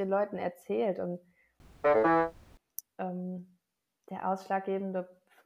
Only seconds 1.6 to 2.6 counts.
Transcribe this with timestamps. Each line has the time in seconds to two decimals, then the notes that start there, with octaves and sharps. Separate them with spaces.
1.84 D3
1.94 A2
2.04 E3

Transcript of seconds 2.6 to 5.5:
ähm, der ausschlaggebende